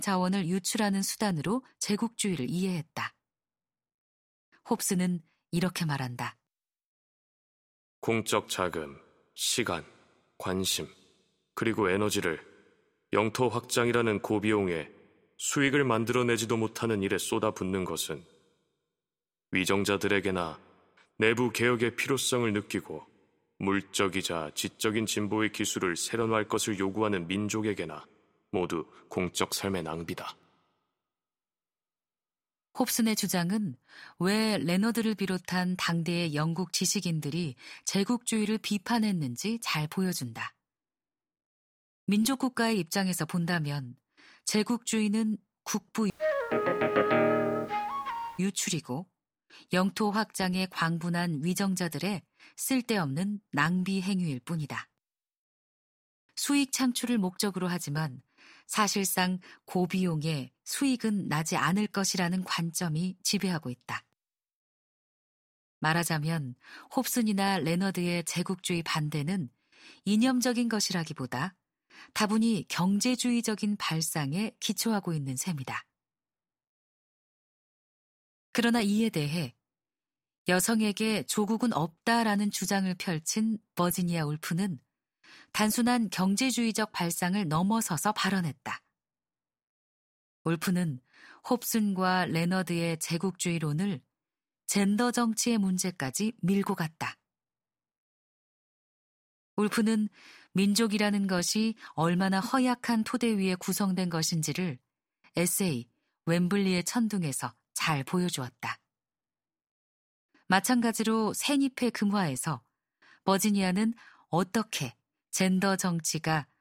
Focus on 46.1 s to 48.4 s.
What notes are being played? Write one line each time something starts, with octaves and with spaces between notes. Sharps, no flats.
D#5
C#5
A#4
A#2 D#3 G#4
C#3 F3
A#2 D#3
G#2 C#3
A#2 D#3
G#5
C#6
C#6
A#5